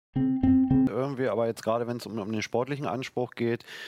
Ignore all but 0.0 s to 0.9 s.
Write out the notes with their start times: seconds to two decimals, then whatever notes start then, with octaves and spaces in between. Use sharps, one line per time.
0.16 C#3 C4
0.43 F#2 C4
0.70 C#3 C4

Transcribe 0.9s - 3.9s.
irgendwie, aber jetzt gerade wenn es um, um den sportlichen Anspruch geht,